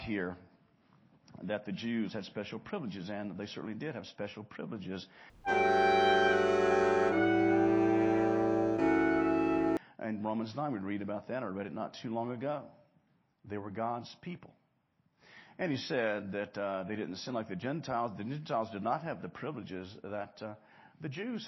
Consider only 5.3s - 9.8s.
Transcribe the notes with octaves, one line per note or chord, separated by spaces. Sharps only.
G2 F#3 A3 G5
F#5
G5
A2 G3 F#5
G5
F#2 E3 A3 F#5
E5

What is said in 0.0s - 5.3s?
here that the Jews had special privileges, and they certainly did have special privileges.